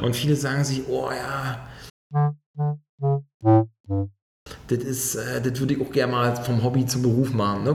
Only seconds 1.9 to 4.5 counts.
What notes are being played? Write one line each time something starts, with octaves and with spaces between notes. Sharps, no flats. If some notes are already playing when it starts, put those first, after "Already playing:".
D3
D3
C#3
A2
G2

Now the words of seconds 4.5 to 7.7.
das ist, äh, das würde ich auch gerne mal vom Hobby zum Beruf machen, ne?